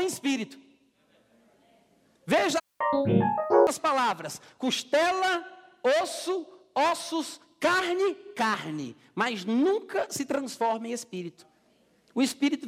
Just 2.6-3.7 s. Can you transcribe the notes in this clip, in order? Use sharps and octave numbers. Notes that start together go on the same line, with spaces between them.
D5 A#5 C6
C#4
A2 C#3 E3 F#3 G3 A#3
G#5 A5
D#5
F4 G#4 A#4 B4 C#5 F#5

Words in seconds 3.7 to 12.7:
as palavras: costela, osso, ossos, carne, carne, mas nunca se transforma em espírito. O espírito